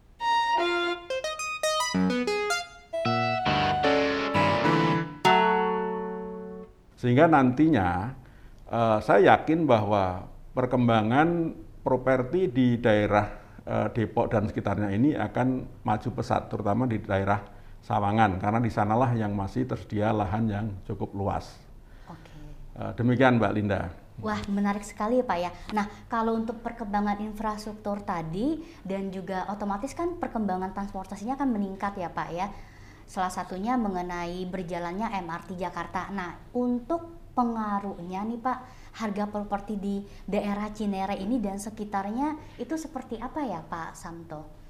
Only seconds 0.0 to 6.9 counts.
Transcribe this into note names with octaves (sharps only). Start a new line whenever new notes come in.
A#5
F4 F5
C5
D#5
D#6
D#5
B5
F#2
B3
G#4
F5
E5
A#2 E5 F#5
D2 G2 D#3 E4 D#5
F#3 G#3 C#4 A4 D5
C2 G2 A#2 D#3 G#5 B5
D3 E3 A3 B5
F#3 A3 F#4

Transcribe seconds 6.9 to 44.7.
Sehingga nantinya uh, saya yakin bahwa perkembangan properti di daerah uh, Depok dan sekitarnya ini akan maju pesat, terutama di daerah Sawangan, karena di sanalah yang masih tersedia lahan yang cukup luas. Oke. Uh, demikian Mbak Linda. Wah, menarik sekali ya Pak ya. Nah, kalau untuk perkembangan infrastruktur tadi dan juga otomatis kan perkembangan transportasinya akan meningkat ya Pak ya. Salah satunya mengenai berjalannya MRT Jakarta. Nah, untuk pengaruhnya nih Pak, harga properti di daerah Cinere ini dan sekitarnya itu seperti apa ya Pak Samto?